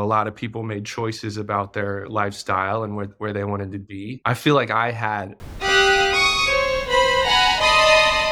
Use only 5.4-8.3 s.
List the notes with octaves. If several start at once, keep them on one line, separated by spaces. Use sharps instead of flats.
G4 F5 D#6 F#6
C#6 D#6
C5 C#5
B4 C5 B5
F#5 G#5 A#5 B5
D5 D#5 A5 B5 C6 D#6